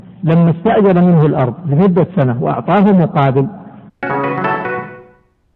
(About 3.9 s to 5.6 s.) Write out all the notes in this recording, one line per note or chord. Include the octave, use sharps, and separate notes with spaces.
C#4 F#4
C#3
F#4 B4
F#3
E4 A4
F#4 B4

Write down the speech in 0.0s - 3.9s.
لما استأجر منه الأرض لمدة سنة وأعطاه مقابل